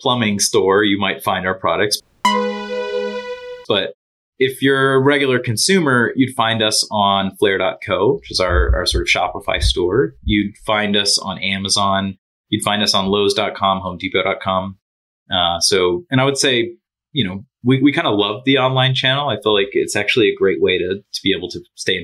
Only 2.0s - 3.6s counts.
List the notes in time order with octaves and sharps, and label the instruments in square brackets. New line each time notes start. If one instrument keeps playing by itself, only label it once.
[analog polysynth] G#3 [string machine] B4 [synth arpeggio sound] B5 C6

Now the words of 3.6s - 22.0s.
But if you're a regular consumer, you'd find us on Flair.co, which is our, our sort of Shopify store. You'd find us on Amazon. You'd find us on Lowe's.com, HomeDepot.com. Uh, so, and I would say, you know, we, we kind of love the online channel. I feel like it's actually a great way to, to be able to stay in